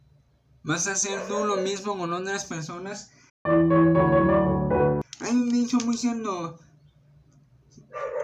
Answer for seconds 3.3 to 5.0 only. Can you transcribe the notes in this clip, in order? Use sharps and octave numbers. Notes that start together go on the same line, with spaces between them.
E2 D5
E2 C#5
D2 C#5
C#5
F#3
D5
D2 C#5
D2 B4